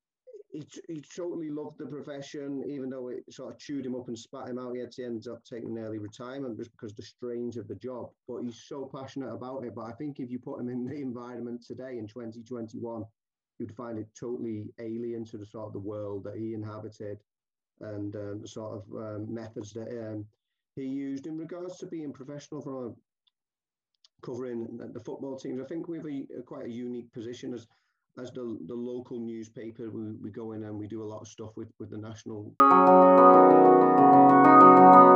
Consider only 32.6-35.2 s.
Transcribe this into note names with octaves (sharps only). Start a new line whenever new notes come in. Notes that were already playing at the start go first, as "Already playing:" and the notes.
Already playing: C#4 G#4
F#3
F#3
F#4
B3
D#3
D#3
F#4
B3
C#3
C#3
F#4
D#4
F#3
F#3
B3